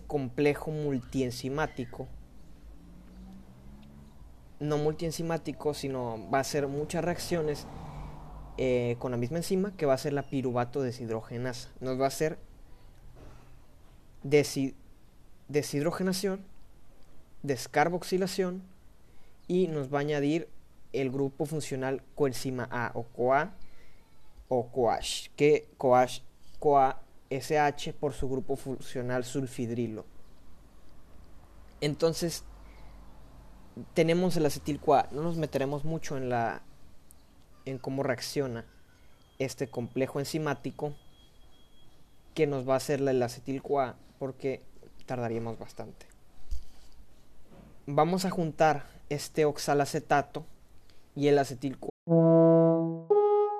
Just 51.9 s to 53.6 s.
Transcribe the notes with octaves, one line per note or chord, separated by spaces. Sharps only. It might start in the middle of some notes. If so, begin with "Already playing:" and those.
E3
G#4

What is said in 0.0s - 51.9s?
complejo multienzimático, no multienzimático, sino va a ser muchas reacciones eh, con la misma enzima que va a ser la piruvato deshidrogenasa. Nos va a hacer deshidrogenación descarboxilación y nos va a añadir el grupo funcional coenzima A o CoA o CoASH, que CoASH, CoA SH por su grupo funcional sulfidrilo. Entonces, tenemos el acetil CoA. No nos meteremos mucho en la en cómo reacciona este complejo enzimático que nos va a hacer el acetil CoA porque tardaríamos bastante vamos a juntar este oxalacetato y el acetil